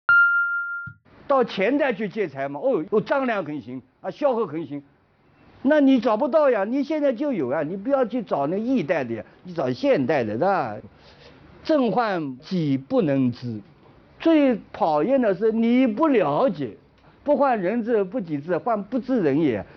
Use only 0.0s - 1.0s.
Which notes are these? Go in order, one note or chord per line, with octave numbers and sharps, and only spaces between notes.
F6